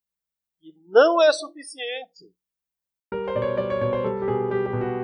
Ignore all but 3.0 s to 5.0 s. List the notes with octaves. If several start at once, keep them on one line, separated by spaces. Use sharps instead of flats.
G3 A#4
C5
B2 D5
C#5
G3 D5
C#5
B2 C#5
C5
G3 A4
G4
B2 G#4
G3 G4
G4
B2
F#4